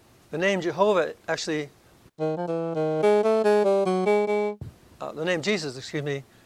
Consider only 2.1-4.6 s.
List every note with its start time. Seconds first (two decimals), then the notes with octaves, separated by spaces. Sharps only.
2.20 D#3
2.37 F3
2.48 E3
2.75 D#3
3.03 G#3
3.24 A3
3.44 G#3
3.65 G3
3.86 F#3
4.06 G#3
4.27 G#3